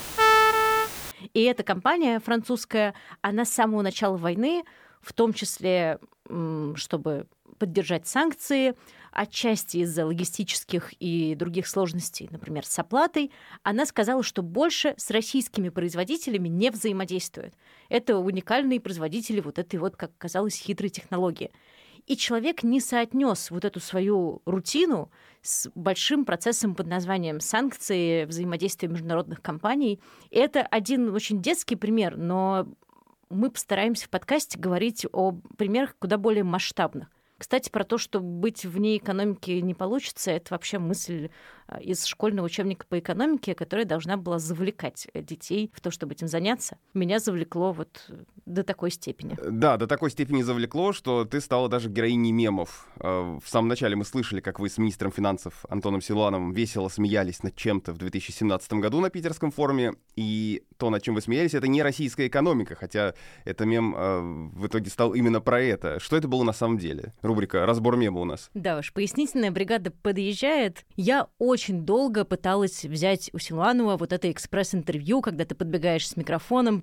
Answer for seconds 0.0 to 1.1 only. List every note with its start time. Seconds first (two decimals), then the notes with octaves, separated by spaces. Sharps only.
0.19 A4
0.53 A4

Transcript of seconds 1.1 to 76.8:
И эта компания французская, она с самого начала войны, в том числе, чтобы поддержать санкции, отчасти из-за логистических и других сложностей, например, с оплатой, она сказала, что больше с российскими производителями не взаимодействует. Это уникальные производители вот этой вот, как казалось, хитрой технологии. И человек не соотнес вот эту свою рутину с большим процессом под названием санкции, взаимодействия международных компаний. И это один очень детский пример, но мы постараемся в подкасте говорить о примерах куда более масштабных. Кстати, про то, что быть вне экономики не получится, это вообще мысль а, из школьного учебника по экономике, которая должна была завлекать детей в то, чтобы этим заняться. Меня завлекло вот до такой степени. Да, до такой степени завлекло, что ты стала даже героиней мемов. А, в самом начале мы слышали, как вы с министром финансов Антоном Силуановым весело смеялись над чем-то в 2017 году на Питерском форуме, и то, над чем вы смеялись, это не российская экономика, хотя это мем э, в итоге стал именно про это. Что это было на самом деле? Рубрика «Разбор мема» у нас. Да уж, пояснительная бригада подъезжает. Я очень долго пыталась взять у Силуанова вот это экспресс-интервью, когда ты подбегаешь с микрофоном,